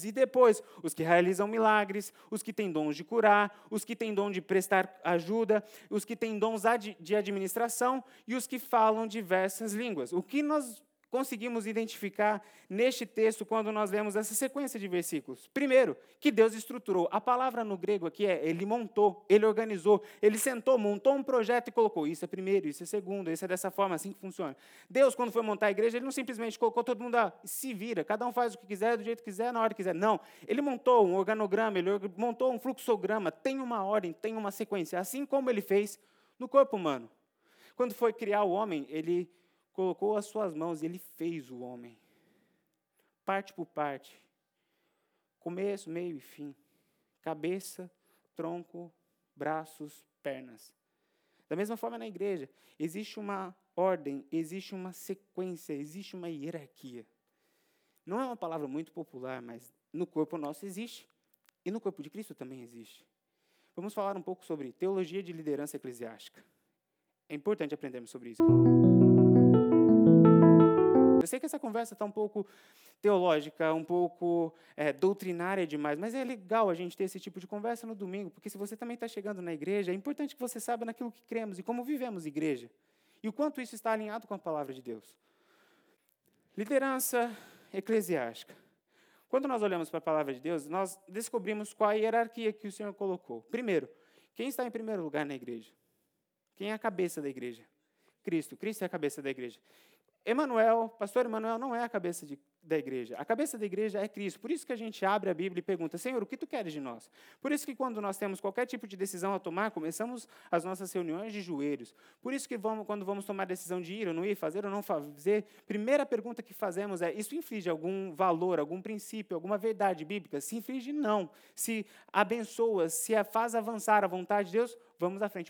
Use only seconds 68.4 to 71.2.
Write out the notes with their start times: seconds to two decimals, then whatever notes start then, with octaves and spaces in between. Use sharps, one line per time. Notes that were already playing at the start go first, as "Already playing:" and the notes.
Already playing: E4
68.49 B2
68.66 B3
68.84 F#3
69.01 B2
69.18 B2
69.36 B3
69.54 A4
69.72 E4
69.89 A3
70.06 E3
70.25 A4
70.42 E4
70.60 A4
70.78 F#4
70.95 C4